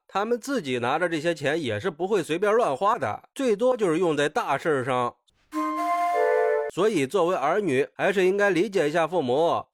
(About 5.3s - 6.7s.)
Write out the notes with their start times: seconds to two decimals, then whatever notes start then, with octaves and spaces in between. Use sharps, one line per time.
5.53 D#4 C6
5.77 F5
6.14 A4 B4 D5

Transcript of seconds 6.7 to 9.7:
所以作为儿女，还是应该理解一下父母。